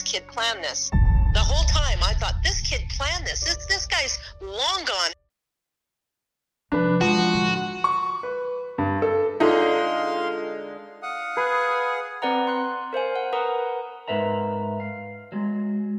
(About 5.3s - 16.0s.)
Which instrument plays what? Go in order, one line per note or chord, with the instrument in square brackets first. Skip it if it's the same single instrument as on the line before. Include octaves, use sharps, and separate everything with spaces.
[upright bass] C3 F3 [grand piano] D4 B4
[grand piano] F3 [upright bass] G#3 C4 [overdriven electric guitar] F#4
[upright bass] A2 D3
[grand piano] C#6
B4
G2
A4
[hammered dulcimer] D3 G#3 G#4 [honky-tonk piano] D#4 [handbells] F4 A4 [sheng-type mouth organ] F5 C6
[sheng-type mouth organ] F5 F#5 D#6
[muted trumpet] G#4 [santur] B4
[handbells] C4 B4 D5 F#5 A#5
C6 F#6
A#4 C5 F5 G#5
F#5
A#4 B4 F#5 A#5 D#6
[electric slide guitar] G#2 A#4 B4 E5 A#5
F5
F#3 G#3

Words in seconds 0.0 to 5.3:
kid planned this. The whole time I thought this kid planned this. This this guy's long gone.